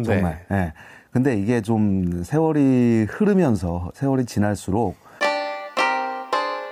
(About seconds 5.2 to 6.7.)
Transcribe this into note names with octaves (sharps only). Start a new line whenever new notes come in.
D4 G4 D5
C4 G4 A#4
D4 G#4 C5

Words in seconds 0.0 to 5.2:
정말. 예. 근데 이게 좀 세월이 흐르면서 세월이 지날수록